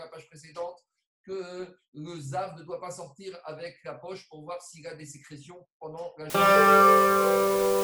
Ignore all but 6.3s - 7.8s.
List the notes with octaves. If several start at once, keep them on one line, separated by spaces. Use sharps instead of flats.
G3 C5
A4
C5
C5
B4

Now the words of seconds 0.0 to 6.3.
à la page précédente? Que le Zav ne doit pas sortir avec la poche pour voir s'il a des sécrétions pendant la